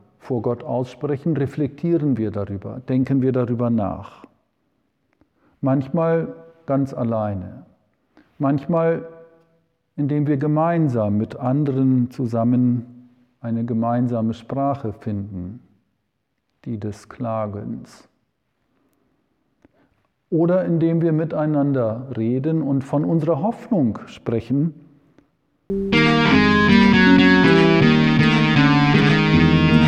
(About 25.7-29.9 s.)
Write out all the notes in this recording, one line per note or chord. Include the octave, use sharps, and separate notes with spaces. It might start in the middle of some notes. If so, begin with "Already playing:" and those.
Already playing: G3
D#3 A#3
G3
F2 G#3
G3 A#3
F#3
C#4
F#3
E3 G3
D#3 A#3
D#3 A3
D3 C#4
D#3 G#3
D3
D#3
E2
A#3